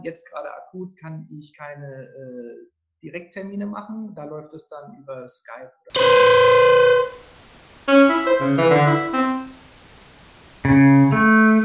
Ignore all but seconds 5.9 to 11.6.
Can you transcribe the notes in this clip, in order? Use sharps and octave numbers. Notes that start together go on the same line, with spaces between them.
B4 C5
C#4
E4
C5
C#3
E3
D3
E4
C4
C#3
A3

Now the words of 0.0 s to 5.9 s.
jetzt gerade akut kann ich keine Direkttermine machen. Da läuft es dann über Skype